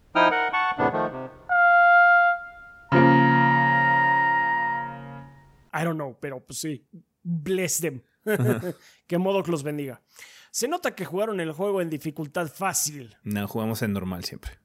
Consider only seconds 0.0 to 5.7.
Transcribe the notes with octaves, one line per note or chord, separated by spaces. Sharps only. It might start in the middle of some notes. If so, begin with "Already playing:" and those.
F3 D#4 E4 G5 D#6 F6
A#4 F#5
F#5 A5 C#6
E2 A2 C3 B3 D4
D#3 F3 A3
C3
F5
C#3 F3 A#3 A#5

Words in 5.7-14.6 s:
I don't know, pero pues sí. Bless them. que modo que los bendiga. Se nota que jugaron el juego en dificultad fácil. No, jugamos en normal siempre.